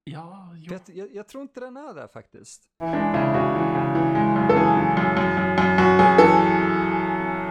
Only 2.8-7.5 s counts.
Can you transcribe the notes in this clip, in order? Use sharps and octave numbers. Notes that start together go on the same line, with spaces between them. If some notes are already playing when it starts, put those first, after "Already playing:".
Already playing: E3 E4
G#3 D4
C#3 E4
C#3 F#4
E3
C#3
E3
G#3
F#2
A4
E3 G#4
E3
F#2
F#2
F#2
F#2
F#2 F#4
F#2 G#4
E3 A4